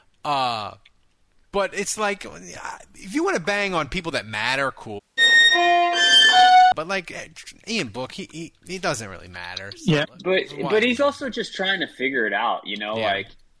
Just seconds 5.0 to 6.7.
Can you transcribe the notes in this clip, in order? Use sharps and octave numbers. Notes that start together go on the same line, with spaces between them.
A#6
F4
G6 A6
F#5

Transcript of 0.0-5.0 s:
Uh, but it's like if you want to bang on people that matter, cool.